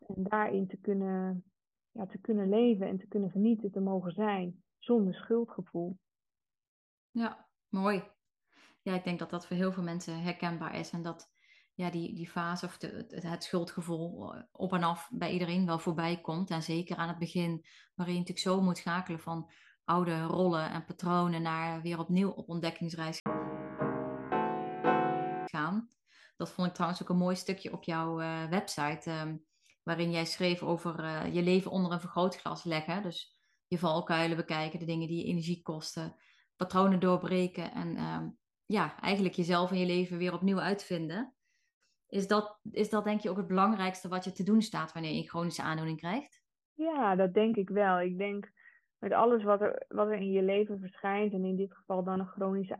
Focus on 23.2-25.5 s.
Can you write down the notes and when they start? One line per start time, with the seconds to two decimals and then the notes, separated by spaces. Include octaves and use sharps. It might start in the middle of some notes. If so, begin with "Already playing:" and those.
23.26 C2 C3 D#3 G#3 D#4
23.78 C2 C3 D#3 G#3 D#4
24.32 E3 A3 C4 F#4
24.84 E3 A3 C4 F#4